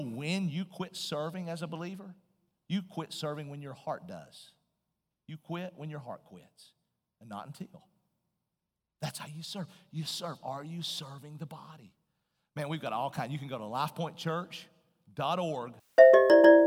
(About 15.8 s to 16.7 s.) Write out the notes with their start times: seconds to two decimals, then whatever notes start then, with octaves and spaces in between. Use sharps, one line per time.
15.98 C5 E5
16.13 G4 D#5
16.30 E4 D5
16.44 E4 D5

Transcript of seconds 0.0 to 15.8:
when you quit serving as a believer? You quit serving when your heart does. You quit when your heart quits, and not until. That's how you serve. You serve. Are you serving the body? Man, we've got all kinds. You can go to lifepointchurch.org